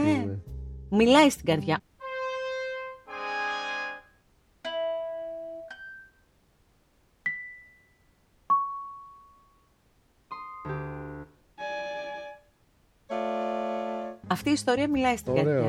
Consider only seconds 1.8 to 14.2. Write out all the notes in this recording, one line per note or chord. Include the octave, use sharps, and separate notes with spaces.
C5
G#3 C4 D4 G#4 C5 G#5
E4
G6
B6
C#6
C6 D#6
D2 G4
D5 G#5
A3 F4 C#5 D5